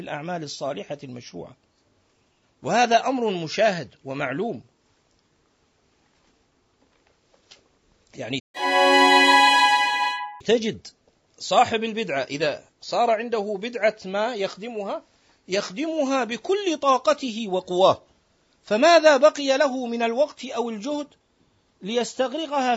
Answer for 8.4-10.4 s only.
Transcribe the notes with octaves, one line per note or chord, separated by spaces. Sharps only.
C#4 F#4 G#5 B5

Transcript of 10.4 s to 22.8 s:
تجد صاحب البدعة إذا صار عنده بدعة ما يخدمها يخدمها بكل طاقته وقواه. فماذا بقي له من الوقت أو الجهد ليستغرقها